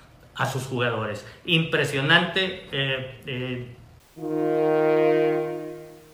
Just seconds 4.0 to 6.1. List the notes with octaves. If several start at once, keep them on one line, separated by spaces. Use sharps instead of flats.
D#3 F4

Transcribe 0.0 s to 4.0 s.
a sus jugadores. Impresionante, eh, eh,